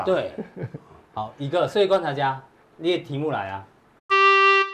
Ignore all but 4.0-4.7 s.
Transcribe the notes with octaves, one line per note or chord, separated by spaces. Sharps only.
G4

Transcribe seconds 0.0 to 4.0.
对，好，一个社会观察家，列题目来啊。